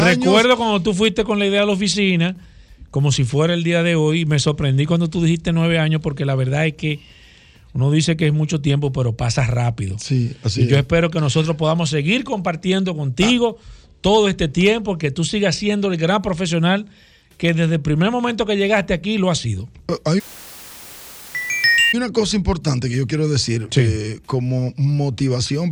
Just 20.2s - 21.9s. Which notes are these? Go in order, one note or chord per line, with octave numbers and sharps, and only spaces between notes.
B6
D7
A#6
F7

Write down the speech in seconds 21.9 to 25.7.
una cosa importante que yo quiero decir eh, como motivación